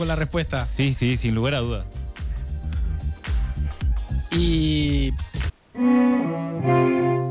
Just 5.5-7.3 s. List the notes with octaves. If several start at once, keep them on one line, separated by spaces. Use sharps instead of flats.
B3 C#4
E3
C3 F4